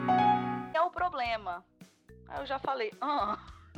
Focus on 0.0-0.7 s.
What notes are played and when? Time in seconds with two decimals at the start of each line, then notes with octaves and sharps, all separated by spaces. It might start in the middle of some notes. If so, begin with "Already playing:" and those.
Already playing: B2 F#3 C#4 G#4
0.08 F#5
0.18 G#5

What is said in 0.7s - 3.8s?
é o problema. Aí eu já falei: Ah,